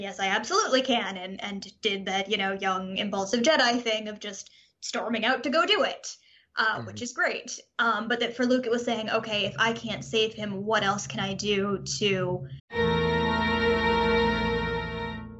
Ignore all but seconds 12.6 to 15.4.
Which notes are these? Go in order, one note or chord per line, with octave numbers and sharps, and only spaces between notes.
A#1 E2 A3 A#4 A#6